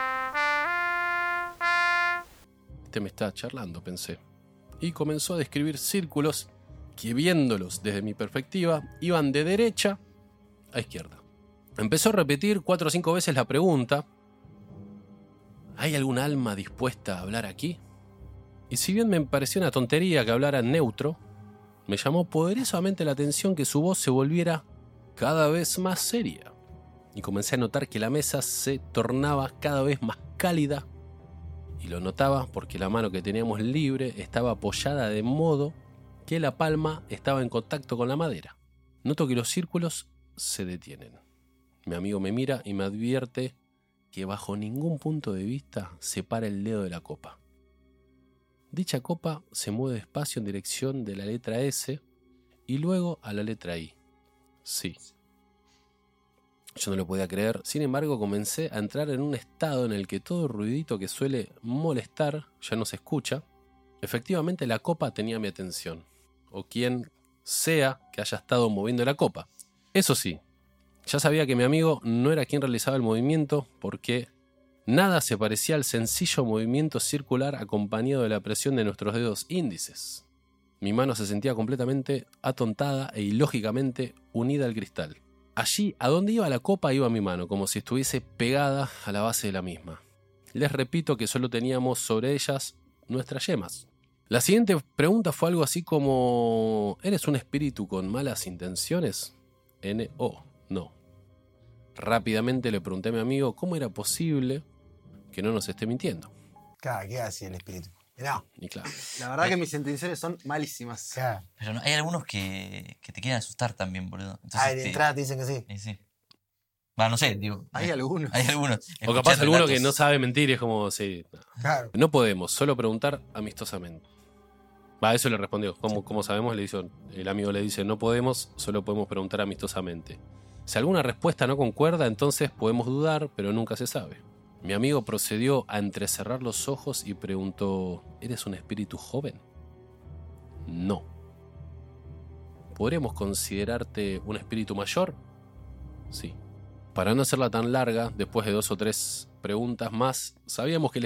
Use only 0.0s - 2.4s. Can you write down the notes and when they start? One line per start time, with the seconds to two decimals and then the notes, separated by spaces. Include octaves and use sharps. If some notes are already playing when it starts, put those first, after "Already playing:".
Already playing: C4
0.34 D4
0.65 F4
1.61 F4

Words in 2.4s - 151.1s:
este me está charlando, pensé. Y comenzó a describir círculos que viéndolos desde mi perspectiva iban de derecha a izquierda. Empezó a repetir cuatro o cinco veces la pregunta, ¿hay algún alma dispuesta a hablar aquí? Y si bien me pareció una tontería que hablara neutro, me llamó poderosamente la atención que su voz se volviera cada vez más seria. Y comencé a notar que la mesa se tornaba cada vez más cálida Y lo notaba porque la mano que teníamos libre estaba apoyada de modo que la palma estaba en contacto con la madera. Noto que los círculos se detienen. Mi amigo me mira y me advierte que bajo ningún punto de vista separa el dedo de la copa. Dicha copa se mueve despacio en dirección de la letra S y luego a la letra I. Sí. Yo no lo podía creer, sin embargo comencé a entrar en un estado en el que todo ruidito que suele molestar ya no se escucha. Efectivamente la copa tenía mi atención, o quien sea que haya estado moviendo la copa. Eso sí, ya sabía que mi amigo no era quien realizaba el movimiento porque nada se parecía al sencillo movimiento circular acompañado de la presión de nuestros dedos índices. Mi mano se sentía completamente atontada e ilógicamente unida al cristal. Allí, a donde iba la copa, iba mi mano, como si estuviese pegada a la base de la misma. Les repito que solo teníamos sobre ellas nuestras yemas. La siguiente pregunta fue algo así como ¿Eres un espíritu con malas intenciones? N-O, no. Rápidamente le pregunté a mi amigo cómo era posible que no nos esté mintiendo. ¿qué hace el espíritu? No, Y claro, La verdad que mis intenciones son malísimas. claro. Pero no, hay algunos que, que te quieren asustar también, boludo. Entonces, Ah, de te- entrada te dicen que sí. eh, sí. Va, no sé, digo. Hay eh, algunos. Hay algunos. o capaz alguno que no sabe mentir y es como, sí, no. Claro. No podemos, solo preguntar amistosamente. Va, eso le respondió. Como, como sabemos, le dice, el amigo le dice, no podemos, solo podemos preguntar amistosamente. Si alguna respuesta no concuerda, entonces podemos dudar, pero nunca se sabe. Mi amigo procedió a entrecerrar los ojos y preguntó, ¿eres un espíritu joven? No. ¿Podríamos considerarte un espíritu mayor? Sí. Para no hacerla tan larga, después de dos o tres preguntas más, sabíamos que el